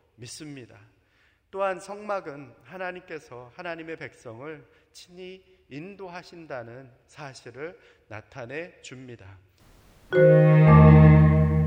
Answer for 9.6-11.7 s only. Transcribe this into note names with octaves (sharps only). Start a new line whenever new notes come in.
D#3 F#4 C5
E2 A3 D6